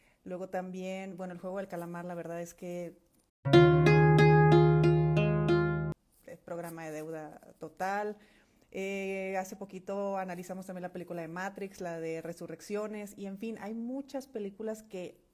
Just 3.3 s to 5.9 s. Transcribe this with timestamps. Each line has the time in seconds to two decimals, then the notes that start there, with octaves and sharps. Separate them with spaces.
3.45 C#3
3.53 D#2 D#3 F4
3.86 G#4
4.18 G#4
4.52 F4
4.84 F4
5.17 G#3
5.48 F4